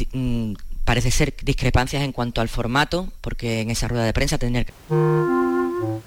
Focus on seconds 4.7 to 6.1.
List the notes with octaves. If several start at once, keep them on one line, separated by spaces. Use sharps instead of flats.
D#3 F4
C4
A2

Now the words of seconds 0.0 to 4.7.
mm, parece ser discrepancias en cuanto al formato, porque en esa rueda de prensa tendría que